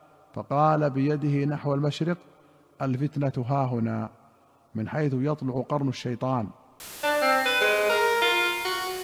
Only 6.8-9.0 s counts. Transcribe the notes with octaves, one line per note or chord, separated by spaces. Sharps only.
D4
C4
B4
G#3
A#4
F4
F#4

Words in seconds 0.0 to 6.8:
فقال بيده نحو المشرق الفتنة ها هنا من حيث يطلع قرن الشيطان.